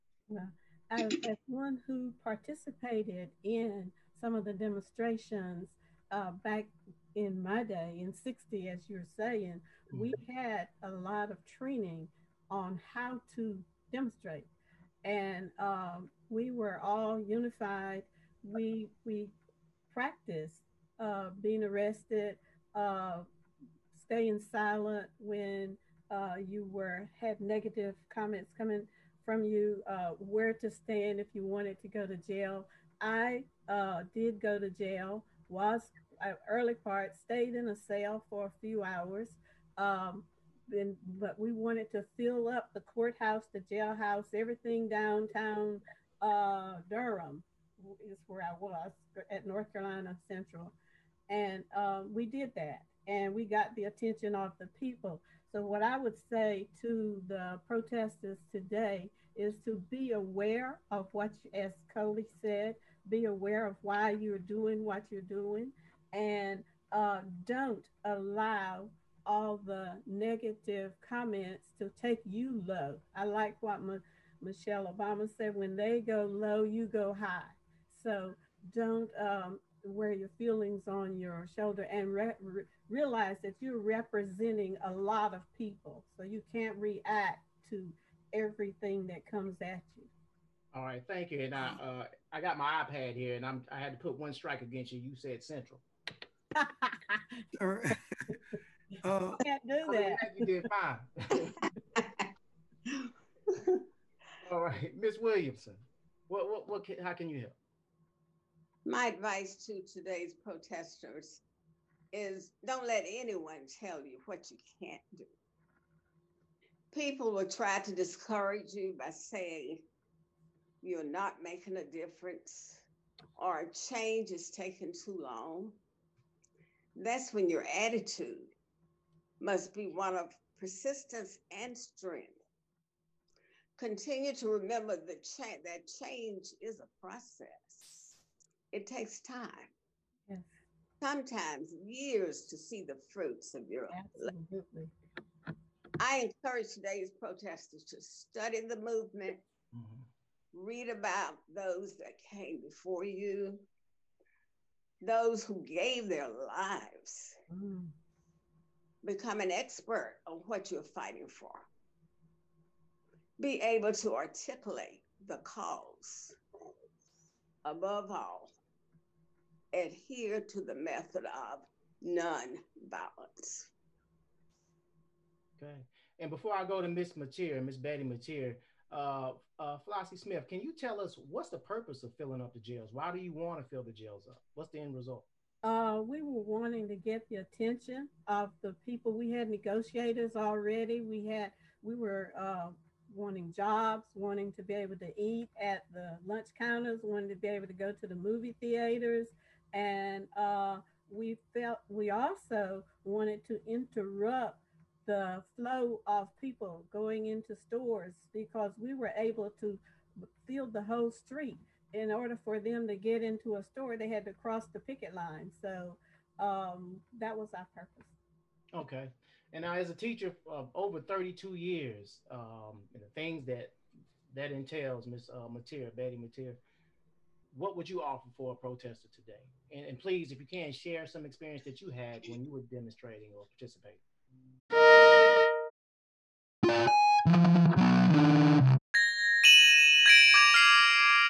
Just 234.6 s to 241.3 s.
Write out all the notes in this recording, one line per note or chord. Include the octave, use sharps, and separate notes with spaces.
A#4 D#5
F4 D5
G#5
E3 F3
F#3 B3
D#3 D4
C2
G#6 A#6
D#7 E7 F#7
G#6 A#6 D7
D6 G#6 F7
F6 C7 F7